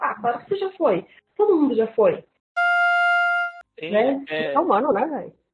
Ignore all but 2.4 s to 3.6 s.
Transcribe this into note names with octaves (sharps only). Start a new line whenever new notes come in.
F5